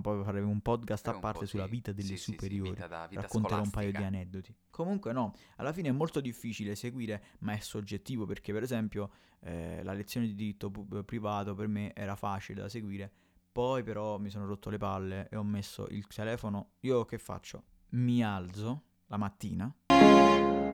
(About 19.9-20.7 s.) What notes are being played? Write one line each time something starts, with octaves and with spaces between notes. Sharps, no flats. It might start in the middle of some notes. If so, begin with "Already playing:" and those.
Already playing: C#2 F3 C#4 F4
G#3